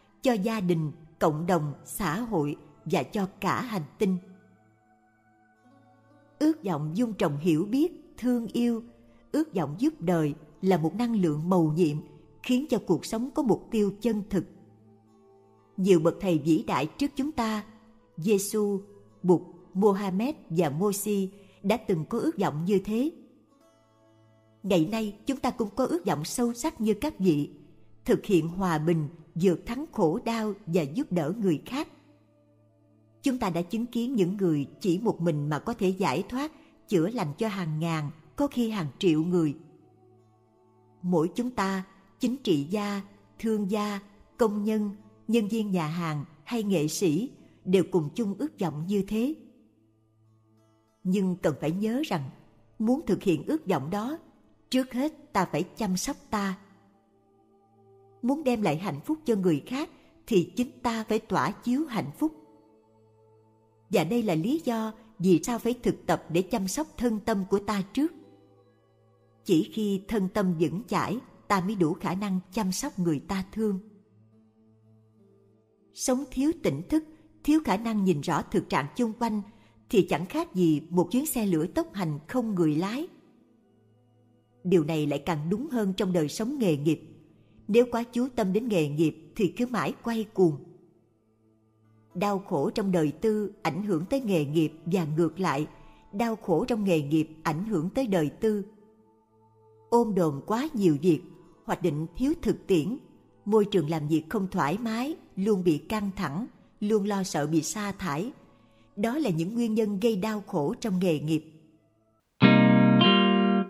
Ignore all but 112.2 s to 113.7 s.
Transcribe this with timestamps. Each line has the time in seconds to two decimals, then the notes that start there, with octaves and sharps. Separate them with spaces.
112.42 C3 G3 A#3 D#4
113.01 G3 A#3 F4